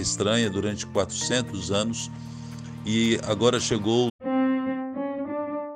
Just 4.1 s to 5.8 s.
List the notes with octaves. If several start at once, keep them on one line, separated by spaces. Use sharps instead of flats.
C4
C#4
D4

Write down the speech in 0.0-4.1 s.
estranha durante 400 anos. E agora chegou